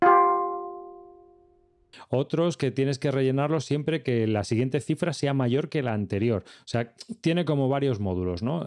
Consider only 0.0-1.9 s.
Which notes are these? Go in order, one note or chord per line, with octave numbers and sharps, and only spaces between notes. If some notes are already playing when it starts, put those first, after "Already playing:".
F4 G4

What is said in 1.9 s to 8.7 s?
otros que tienes que rellenarlos siempre que la siguiente cifra sea mayor que la anterior. O sea, tiene como varios módulos, ¿no?